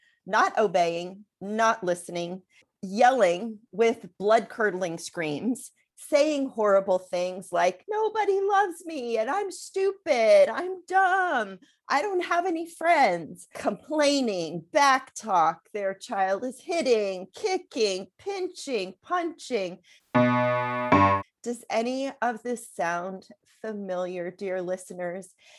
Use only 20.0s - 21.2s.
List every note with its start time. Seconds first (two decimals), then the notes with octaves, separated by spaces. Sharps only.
20.15 B2
20.92 G2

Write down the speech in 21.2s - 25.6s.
Does any of this sound familiar, dear listeners?